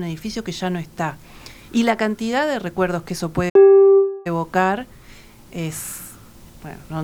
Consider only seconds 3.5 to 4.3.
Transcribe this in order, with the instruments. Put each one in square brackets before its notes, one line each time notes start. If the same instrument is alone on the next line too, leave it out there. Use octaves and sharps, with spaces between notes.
[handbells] G4